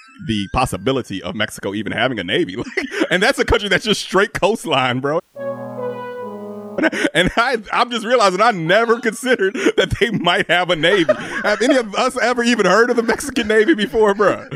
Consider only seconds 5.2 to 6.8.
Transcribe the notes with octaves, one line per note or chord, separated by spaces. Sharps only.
B2 G#3 C#5
B4
A2 G#3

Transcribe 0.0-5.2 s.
the possibility of Mexico even having a navy, like, and that's a country that's just straight coastline, bro.